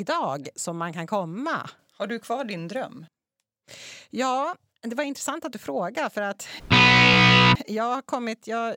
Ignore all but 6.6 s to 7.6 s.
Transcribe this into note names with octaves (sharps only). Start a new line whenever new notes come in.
B1 B3